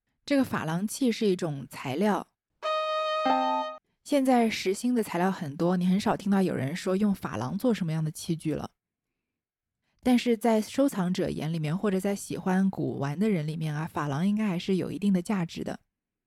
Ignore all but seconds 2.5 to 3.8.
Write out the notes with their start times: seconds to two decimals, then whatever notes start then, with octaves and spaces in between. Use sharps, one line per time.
2.63 D#5
3.25 C4 A5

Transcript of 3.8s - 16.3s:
现在实心的材料很多，你很少听到有人说用珐琅做什么样的器具了。但是在收藏者眼里面，或者在喜欢古玩的人里面啊，珐琅应该还是有一定的价值的。